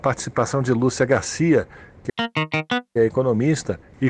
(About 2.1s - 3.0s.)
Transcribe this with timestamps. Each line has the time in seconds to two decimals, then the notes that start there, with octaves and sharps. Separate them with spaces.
2.19 A#3
2.37 D#3
2.54 D#3
2.71 B3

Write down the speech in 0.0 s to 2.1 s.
participação de Lúcia Garcia, que